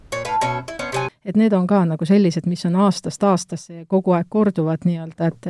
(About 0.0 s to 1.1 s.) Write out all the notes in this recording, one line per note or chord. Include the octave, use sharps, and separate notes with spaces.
A#2 C#5
A2 B4 F5
B2 C#4 E5
E4
B3 C#4 C5
C3 F#3 G#5